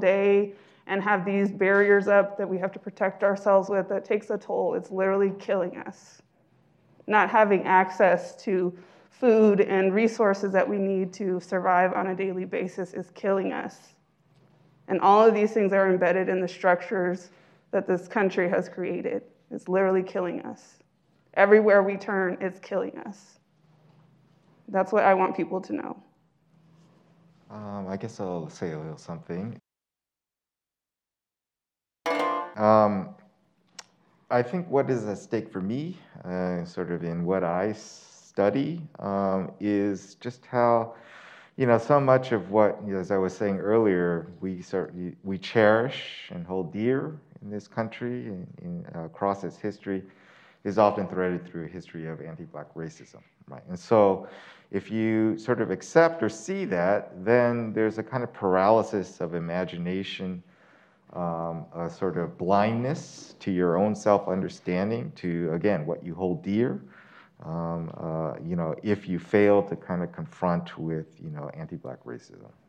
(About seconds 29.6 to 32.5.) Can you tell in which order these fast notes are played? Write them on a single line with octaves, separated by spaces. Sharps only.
E3 D4 A#3 F3